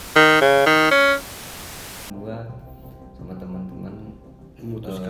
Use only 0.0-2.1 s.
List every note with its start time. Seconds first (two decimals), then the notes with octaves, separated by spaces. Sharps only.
0.16 D#3
0.41 C#3
0.66 D#3
0.91 C#4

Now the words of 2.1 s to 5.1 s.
gue sama teman-teman Memutuskan.